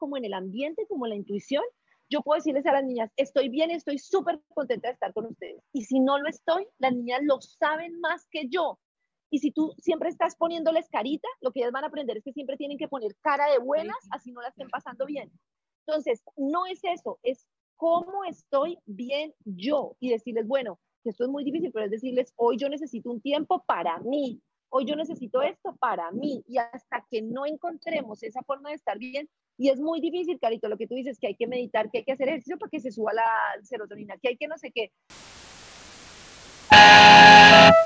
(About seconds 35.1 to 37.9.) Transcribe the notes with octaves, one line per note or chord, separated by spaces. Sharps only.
F2 G#3 G#5
E5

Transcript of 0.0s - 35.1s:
como en el ambiente, como la intuición. Yo puedo decirles a las niñas, estoy bien, estoy súper contenta de estar con ustedes. Y si no lo estoy, las niñas lo saben más que yo. Y si tú siempre estás poniéndoles carita, lo que ellas van a aprender es que siempre tienen que poner cara de buenas, así no la estén pasando bien. Entonces, no es eso, es cómo estoy bien yo y decirles, bueno, que esto es muy difícil, pero es decirles, hoy yo necesito un tiempo para mí, hoy yo necesito esto para mí y hasta que no encontremos esa forma de estar bien, y es muy difícil, Carito, lo que tú dices, que hay que meditar, que hay que hacer ejercicio para que se suba la serotonina, que hay que no sé qué,